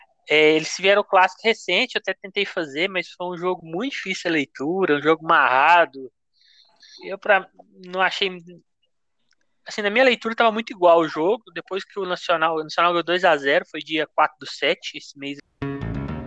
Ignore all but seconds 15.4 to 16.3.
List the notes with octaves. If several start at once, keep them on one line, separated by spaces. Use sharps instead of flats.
C#3
A1
C#2
D#2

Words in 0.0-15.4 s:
É, eles vieram o clássico recente, eu até tentei fazer, mas foi um jogo muito difícil a leitura, um jogo marrado. Eu pra, não achei assim, na minha leitura estava muito igual o jogo. Depois que o Nacional, o Nacional ganhou 2x0, foi dia 4 do 7, esse mês